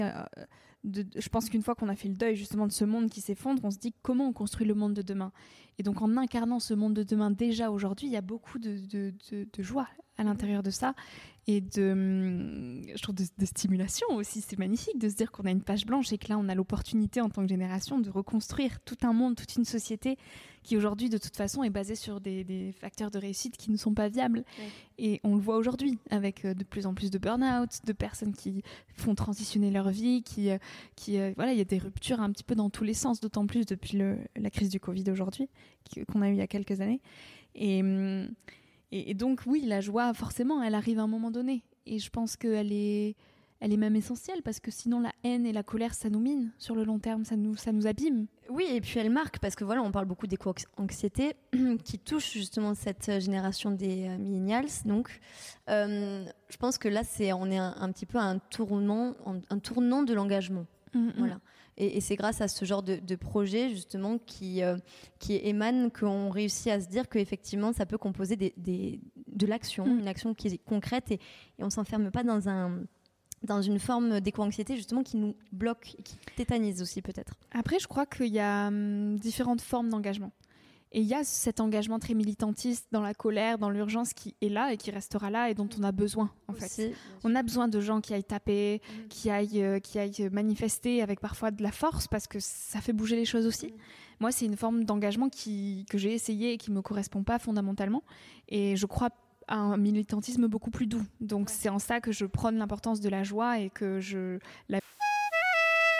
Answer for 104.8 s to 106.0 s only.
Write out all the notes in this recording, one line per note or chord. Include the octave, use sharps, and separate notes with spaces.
G#5
E5
F#5
E5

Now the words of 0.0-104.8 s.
Euh, je pense qu'une fois qu'on a fait le deuil justement de ce monde qui s'effondre, on se dit comment on construit le monde de demain. Et donc en incarnant ce monde de demain déjà aujourd'hui, il y a beaucoup de, de, de, de joie à l'intérieur de ça et de, hum, je trouve de, stimulation aussi. C'est magnifique de se dire qu'on a une page blanche et que là, on a l'opportunité en tant que génération de reconstruire tout un monde, toute une société qui aujourd'hui, de toute façon, est basée sur des, des facteurs de réussite qui ne sont pas viables. Et on le voit aujourd'hui avec euh, de plus en plus de burn-out, de personnes qui font transitionner leur vie, qui, euh, qui euh, voilà, il y a des ruptures un petit peu dans tous les sens, d'autant plus depuis le, la crise du Covid aujourd'hui, qu'on a eu il y a quelques années. Et, hum, et, donc, oui, la joie, forcément, elle arrive à un moment donné. Et je pense qu'elle est, elle est même essentielle parce que sinon, la haine et la colère, ça nous mine sur le long terme, ça nous, ça nous abîme. Oui, et puis elle marque parce que voilà, on parle beaucoup d'éco-anxiété qui touche justement cette génération des euh, millennials. Donc, euh, je pense que là, c'est, on est un, petit peu à un tournant, un tournant de l'engagement. Mm, mm. Voilà. Et, c'est grâce à ce genre de, projet justement qui euh, qui émane qu'on réussit à se dire qu'effectivement ça peut composer des, des de l'action, mm. une action qui est concrète et, et on s'enferme pas dans un dans une forme d'éco-anxiété justement qui nous bloque et qui tétanise aussi peut-être. Après, je crois qu'il y a hum, différentes formes d'engagement. Et il y a cet engagement très militantiste dans la colère, dans l'urgence qui est là et qui restera là et dont on a besoin en fait. On a besoin de gens qui aillent taper, mm. qui aillent euh, qui aillent manifester avec parfois de la force parce que ça fait bouger les choses aussi. Moi, c'est une forme d'engagement qui que j'ai essayé et qui me correspond pas fondamentalement et je crois un militantisme beaucoup plus doux. Donc c'est en ça que je prône l'importance de la joie et que je la